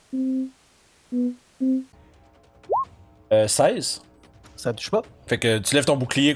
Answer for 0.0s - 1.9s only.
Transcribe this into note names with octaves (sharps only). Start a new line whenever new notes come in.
C4
B3
C4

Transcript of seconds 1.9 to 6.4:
Euh, 16. Ça touche pas. Fait que tu lèves ton bouclier.